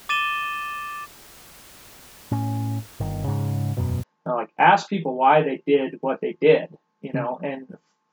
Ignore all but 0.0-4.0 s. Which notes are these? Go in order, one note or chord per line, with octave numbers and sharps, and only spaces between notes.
D6 A6 D#7 E7 G7
A2 C#4
G1 D#3
G#2 C#3
E1 F#2 B2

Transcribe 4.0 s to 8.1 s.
you know, like ask people why they did what they did, you know, and